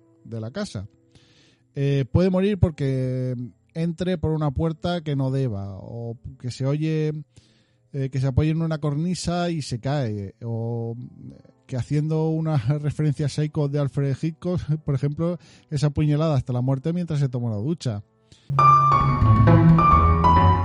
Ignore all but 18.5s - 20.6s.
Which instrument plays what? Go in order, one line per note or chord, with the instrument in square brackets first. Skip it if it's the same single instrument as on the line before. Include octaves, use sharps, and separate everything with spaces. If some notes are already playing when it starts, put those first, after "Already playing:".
Already playing: [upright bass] C#3
[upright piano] D6
[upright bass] B2 [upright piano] C#6
[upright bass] C#3
B2
G#2
A2
B2
E3
E3
[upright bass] D3 [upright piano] D6
[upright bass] E2 [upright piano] C#6
[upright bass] E2 [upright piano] B5
[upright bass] F#2